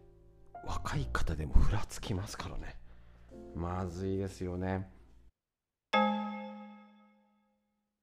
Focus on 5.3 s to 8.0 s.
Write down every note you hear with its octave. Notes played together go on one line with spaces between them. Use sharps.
G#3 C5 G#5 A5